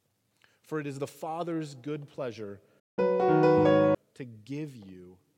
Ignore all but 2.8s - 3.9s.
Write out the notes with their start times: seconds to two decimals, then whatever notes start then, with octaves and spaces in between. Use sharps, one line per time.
2.98 F#3 B4
3.20 F#4
3.28 D#3
3.43 B4
3.57 G#2
3.65 C#5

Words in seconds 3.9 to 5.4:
to give you